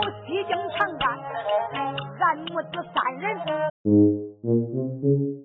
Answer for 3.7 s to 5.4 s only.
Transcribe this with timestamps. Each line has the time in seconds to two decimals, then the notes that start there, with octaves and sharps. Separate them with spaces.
3.85 G#2
4.44 A#2
4.73 C3
5.02 C#3